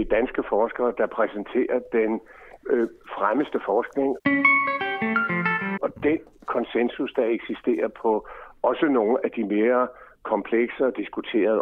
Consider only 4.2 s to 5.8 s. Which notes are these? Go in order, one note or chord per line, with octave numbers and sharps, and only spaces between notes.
C#4
C#6
C#5
G4
A3
F6
F3
A4
G3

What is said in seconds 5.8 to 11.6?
og den konsensus, der eksisterer på også nogle af de mere komplekse og diskuterede